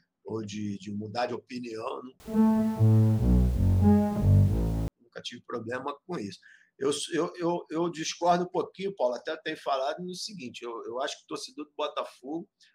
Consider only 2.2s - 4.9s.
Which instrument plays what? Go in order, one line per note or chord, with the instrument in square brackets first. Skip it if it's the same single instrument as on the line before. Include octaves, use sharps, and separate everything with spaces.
[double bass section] A3
A2
B1
F#1
G#3
G1
A1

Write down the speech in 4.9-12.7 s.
Nunca tive problema com isso. Eu, eu, eu, eu, discordo um pouquinho, Paulo, até tenho falado no seguinte: eu, eu acho que o torcedor do Botafogo,